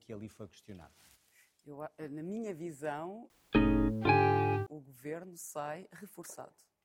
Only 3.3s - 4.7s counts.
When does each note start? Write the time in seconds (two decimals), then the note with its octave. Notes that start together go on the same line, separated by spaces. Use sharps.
3.55 F1 A2 C#4 D#4 G#4
4.05 G#2 D3 F4 G4 G5 G#5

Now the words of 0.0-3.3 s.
que ali foi questionado. Eu, na minha visão,